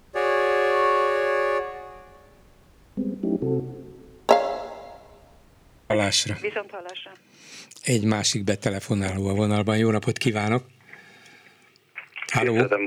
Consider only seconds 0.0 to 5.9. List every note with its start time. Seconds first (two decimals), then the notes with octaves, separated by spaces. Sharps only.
0.15 F#4 G#4 C#5 D5
2.97 G3 G#3 B3 C4
3.23 F#3 A3 C#4 D#4 E4 G4
3.42 C3 C4 F#4 A4
4.29 C#5 E5 F5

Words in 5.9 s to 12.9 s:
hallásra. Viszont hallásra. Egy másik betelefonáló a vonalban. Jó napot kívánok! Halló?